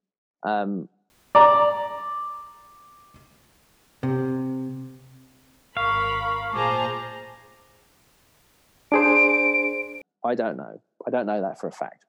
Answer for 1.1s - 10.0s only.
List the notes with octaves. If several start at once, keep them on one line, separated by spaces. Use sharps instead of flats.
D5 A#5
C3
G#1 A#4 F5 B5 C#6
A#2 G#4 C5 A5 A#5 D6
D4 G#4 C5 D7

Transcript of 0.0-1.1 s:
Um,